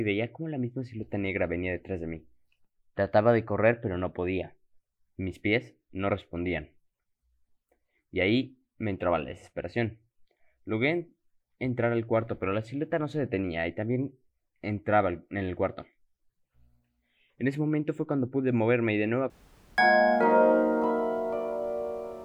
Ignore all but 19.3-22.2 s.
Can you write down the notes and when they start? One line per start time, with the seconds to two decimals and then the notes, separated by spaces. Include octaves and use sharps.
19.78 G#3 A#3 F4 F#5 G#6
20.21 F#3 D#4 A#4 C5
20.81 E5 B5
21.32 D5